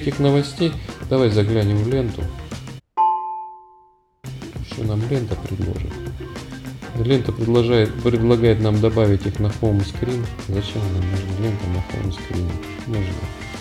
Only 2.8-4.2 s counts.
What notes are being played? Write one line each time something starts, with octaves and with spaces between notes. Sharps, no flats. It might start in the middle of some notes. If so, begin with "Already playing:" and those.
F#4 A5 C6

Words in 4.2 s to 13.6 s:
Что нам лента предложит? Лента предложает, предлагает нам добавить их на home screen. Зачем нам нужна лента на home screen? Нужно.